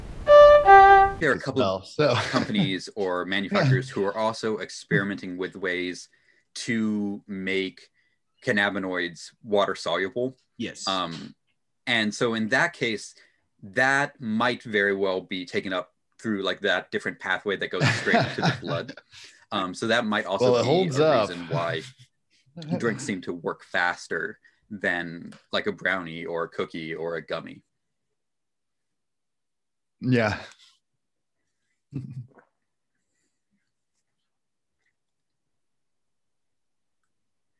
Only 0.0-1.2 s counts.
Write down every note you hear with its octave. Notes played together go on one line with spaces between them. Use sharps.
D5
G4